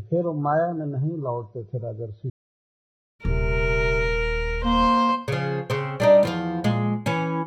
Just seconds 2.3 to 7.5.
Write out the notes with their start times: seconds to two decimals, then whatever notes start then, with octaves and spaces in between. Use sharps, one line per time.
3.25 D#1 C3 A#4
4.65 A#3 C5
5.28 C#3 F3
5.70 C#3 C4
6.00 G3 D4 D#4
6.23 E2 F3 F5
6.64 A#2 G#3
7.06 E3 C#4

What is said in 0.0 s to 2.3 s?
फिर वो माया में नहीं लौटते थे राजर्षि